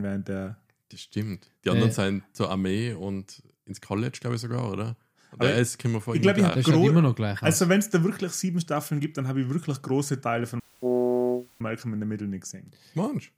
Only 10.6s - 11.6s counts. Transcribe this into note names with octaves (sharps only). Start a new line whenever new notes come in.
B2